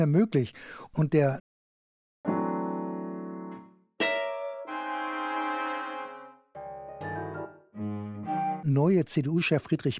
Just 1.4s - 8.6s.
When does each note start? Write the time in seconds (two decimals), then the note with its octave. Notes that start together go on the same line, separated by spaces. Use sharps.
2.25 E3 F#3 A3 C4 D4
4.00 A#4 C#5 E5 A#5 D6
4.68 C#3 C4 D#4 G5 G#5 C6
6.55 C#2 D5 G5
6.88 D#5
7.01 G1 G2 B2 D#3 G#4 G#5 A6
7.15 E4 F#4 F#5 G6
7.34 G3 E4 A5 F6
7.76 G#2
8.27 D#3 F#3 G5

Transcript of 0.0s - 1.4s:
möglich. Und der